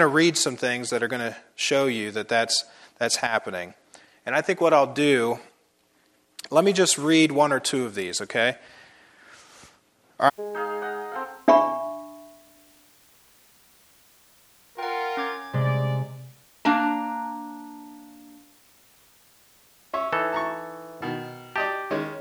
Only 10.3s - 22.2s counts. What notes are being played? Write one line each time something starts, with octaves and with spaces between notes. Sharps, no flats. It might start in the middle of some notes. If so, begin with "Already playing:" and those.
G#3
D#4 G#4 F5
D#5 F#5 D#6
C4 A4 F5
D4 E5 B5 C#6
F4 A#4 F#5 G5
C#4 D6 G#6
C3 G#3 D5
A#3 D4 A#5
C#4 C#5 E5
E3 D#4 A4
A5 A#5 C#6
B2 D#3
G4 D5 D#5 A5
D#3 G#3 C#4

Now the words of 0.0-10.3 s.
to read some things that are going to show you that that's, that's happening. And I think what I'll do, let me just read one or two of these, okay? All